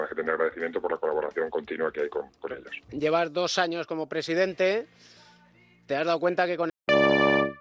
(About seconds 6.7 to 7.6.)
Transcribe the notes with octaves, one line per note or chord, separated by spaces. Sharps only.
C#2 D5